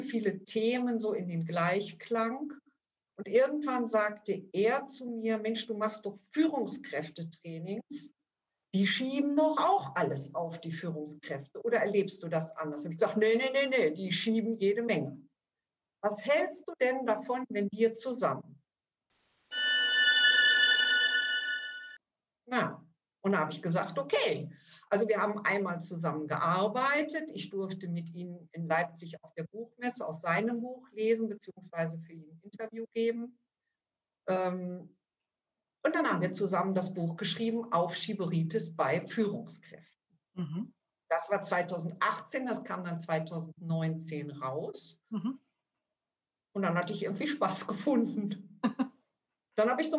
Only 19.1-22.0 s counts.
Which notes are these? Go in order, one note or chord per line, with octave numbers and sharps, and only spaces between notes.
F#6 A6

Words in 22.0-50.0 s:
Na, und da habe ich gesagt, okay. Also wir haben einmal zusammen gearbeitet. Ich durfte mit ihm in Leipzig auf der Buchmesse aus seinem Buch lesen, beziehungsweise für ihn ein Interview geben. Ähm, und dann haben wir zusammen das Buch geschrieben, Aufschieberitis bei Führungskräften. Mhm. Das war 2018, das kam dann 2019 raus. Mhm. Und dann hatte ich irgendwie Spaß gefunden. dann habe ich so